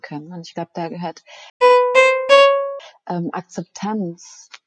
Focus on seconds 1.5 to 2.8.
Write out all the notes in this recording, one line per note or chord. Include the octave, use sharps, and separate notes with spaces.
B4
C5
C#5